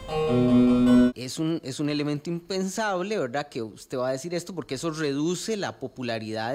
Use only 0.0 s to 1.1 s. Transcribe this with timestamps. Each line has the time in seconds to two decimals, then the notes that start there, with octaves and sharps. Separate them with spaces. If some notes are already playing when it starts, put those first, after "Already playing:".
Already playing: C5
0.09 D#3
0.28 B2
0.48 B2
0.67 B2
0.86 B2 B4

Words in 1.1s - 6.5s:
es, un, es un elemento impensable, ¿verdad? Que usted va a decir esto porque eso reduce la popularidad